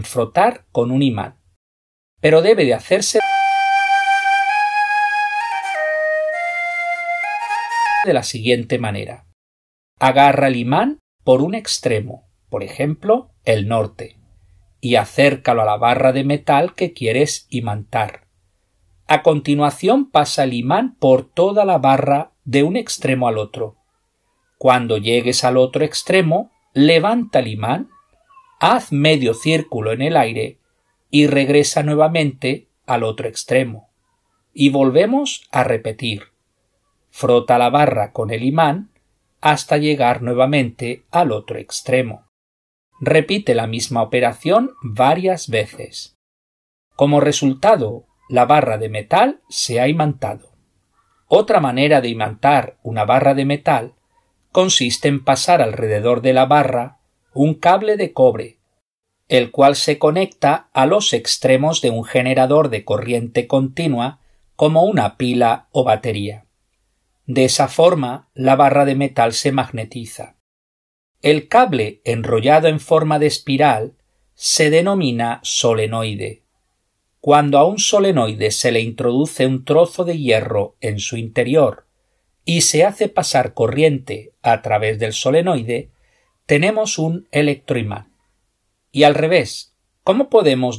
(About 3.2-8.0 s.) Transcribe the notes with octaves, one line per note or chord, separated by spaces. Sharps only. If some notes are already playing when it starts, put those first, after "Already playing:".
Already playing: G5
G#5
A#5
G5
G5
D#5
F5
G#5
A#5
G#5
A#5
A#5
G#5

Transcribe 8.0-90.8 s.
de la siguiente manera. Agarra el imán por un extremo, por ejemplo, el norte, y acércalo a la barra de metal que quieres imantar. A continuación pasa el imán por toda la barra de un extremo al otro. Cuando llegues al otro extremo, levanta el imán, haz medio círculo en el aire y regresa nuevamente al otro extremo. Y volvemos a repetir. frota la barra con el imán hasta llegar nuevamente al otro extremo. Repite la misma operación varias veces. Como resultado, la barra de metal se ha imantado. Otra manera de imantar una barra de metal consiste en pasar alrededor de la barra un cable de cobre, el cual se conecta a los extremos de un generador de corriente continua como una pila o batería. De esa forma, la barra de metal se magnetiza. El cable enrollado en forma de espiral se denomina solenoide. Cuando a un solenoide se le introduce un trozo de hierro en su interior y se hace pasar corriente a través del solenoide, tenemos un electroimán. Y al revés, ¿cómo podemos